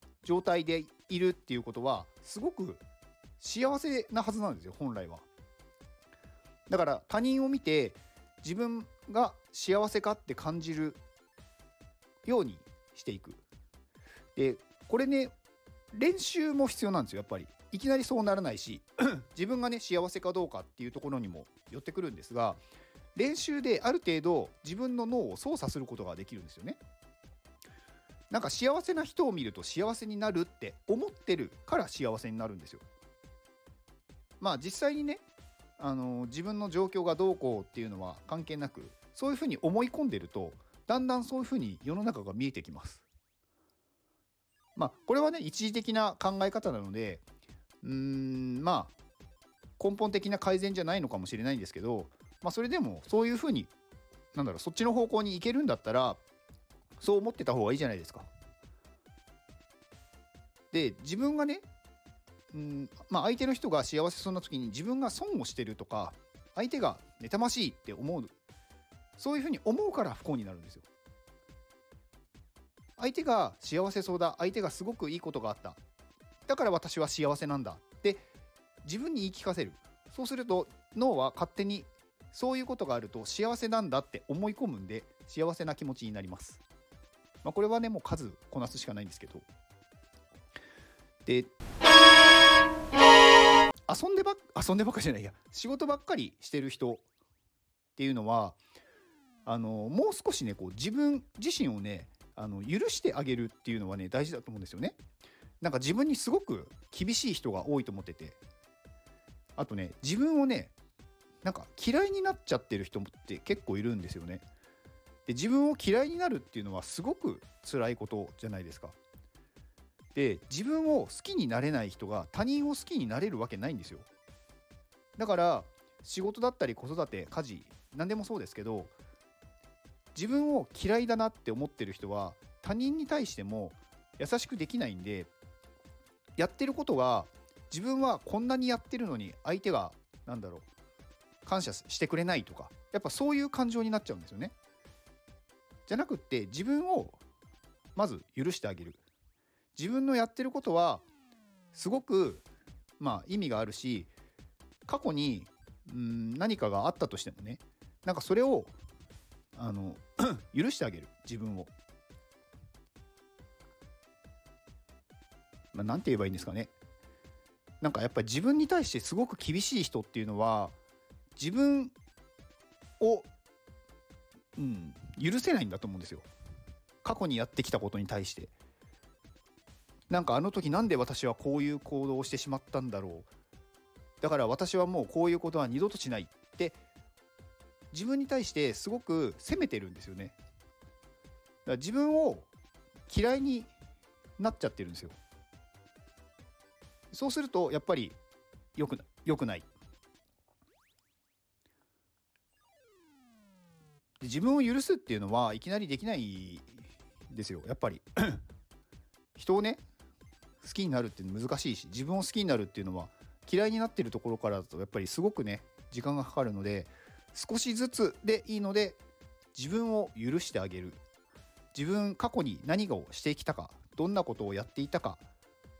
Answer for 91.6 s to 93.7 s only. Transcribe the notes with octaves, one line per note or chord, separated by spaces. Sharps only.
D#4 E4 C#5 C#6 G#6
C#4 G#4 A#4 D#5 A#5 B5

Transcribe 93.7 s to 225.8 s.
遊んでばっ遊んでばっかじゃないや仕事ばっかりしてる人っていうのはあのもう少しねこう自分自身をねあの許してあげるっていうのはね大事だと思うんですよね。なんか自分にすごく厳しい人が多いと思っててあとね自分をねなんか嫌いになっちゃってる人って結構いるんですよね。で自分を嫌いになるっていうのはすごく辛いことじゃないですか。で自分を好きになれない人が他人を好きになれるわけないんですよだから仕事だったり子育て家事何でもそうですけど自分を嫌いだなって思ってる人は他人に対しても優しくできないんでやってることが自分はこんなにやってるのに相手が何だろう感謝してくれないとかやっぱそういう感情になっちゃうんですよね。じゃなくって自分をまず許してあげる。自分のやってることはすごくまあ意味があるし過去にうん何かがあったとしてもねなんかそれをあの許してあげる。自分を。まあ、なんて言えばいいんですかね。なんかやっぱり自分に対してすごく厳しい人っていうのは自分を、うん、許せないんだと思うんですよ。過去にやってきたことに対して。なんかあの時なんで私はこういう行動をしてしまったんだろうだから私はもうこういうことは二度としないって自分に対してすごく責めてるんですよねだから自分を嫌いになっちゃってるんですよそうするとやっぱりよくよくない。自分を許すっていうのはいきなりできないですよ。やっぱり。人をね好きになるって難しいし自分を好きになるっていうのは嫌いになってるところからだとやっぱりすごくね時間がかかるので少しずつでいいので自分を許してあげる。自分過去に何をしてきたかどんなことをやっていたか